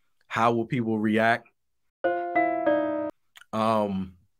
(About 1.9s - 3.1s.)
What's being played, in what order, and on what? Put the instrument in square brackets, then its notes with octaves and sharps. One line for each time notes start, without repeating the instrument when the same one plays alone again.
[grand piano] F4 [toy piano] C5
[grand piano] E4 [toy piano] F5
[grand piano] D#4 [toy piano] D5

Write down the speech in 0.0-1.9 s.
how will people react?